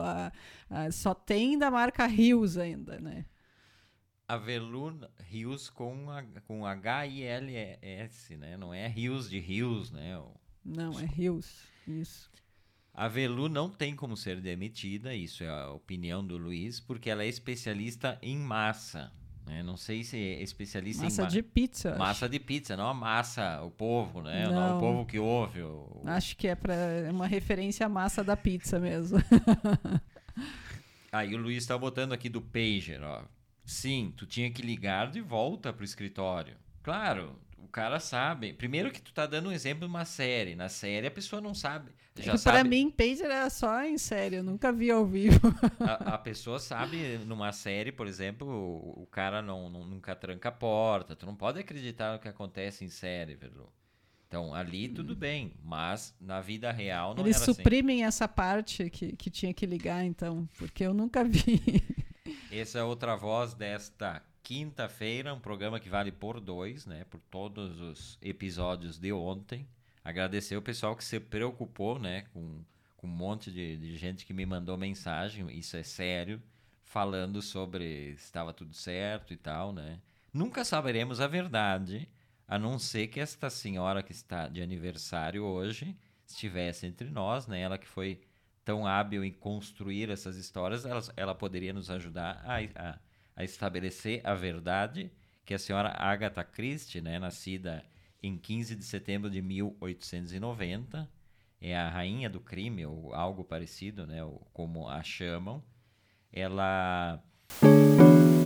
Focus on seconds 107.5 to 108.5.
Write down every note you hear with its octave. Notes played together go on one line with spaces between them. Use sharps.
D3 A3 D4 G#4 C#5
E3 B3 D4 F#4 C#5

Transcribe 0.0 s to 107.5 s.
A- a- só tem da marca Rios ainda, né? Avelun Rios com, a- com H-I-L-S, né? Não é Rios de Rios, né? O- Não, é Rios. Isso. A Velu não tem como ser demitida, isso é a opinião do Luiz, porque ela é especialista em massa. Né? Não sei se é especialista Massa em ma- de pizza. massa de pizza, não a massa, o povo, né? Não. Não. o povo que ouve. o- Acho. Acho que é para uma referência à massa da pizza mesmo. Aí o Luiz está botando aqui do pager, ó. Sim, tu tinha que ligar de volta pro escritório. Claro, o cara sabe. Primeiro que tu tá dando um exemplo de uma série. Na série a pessoa não sabe. Já sabe. para mim, pager era só em série, eu nunca vi ao vivo. A, a pessoa sabe, numa série, por exemplo, o, o cara não, não- nunca tranca a porta. Tu não pode acreditar no que acontece em série, Verlu. Então, ali tudo bem, mas na vida real não Eles assim. suprimem essa parte que, que tinha que ligar, então, porque eu nunca vi. Essa é outra voz desta quinta-feira, um programa que vale por dois, né? Por todos os episódios de ontem. Agradecer o pessoal que se preocupou, né? Com, com um monte de, de gente que me mandou mensagem, isso é sério, falando sobre se estava tudo certo e tal, né? Nunca saberemos a verdade, a não ser que esta senhora que está de aniversário hoje estivesse entre nós, né? Ela que foi tão hábil em construir essas histórias, ela, ela poderia nos ajudar a, a, a, estabelecer a verdade que a senhora Agatha Christie, né, nascida em 15 de setembro de 1890, é a rainha do crime, ou algo parecido, né, como a chamam. Ela,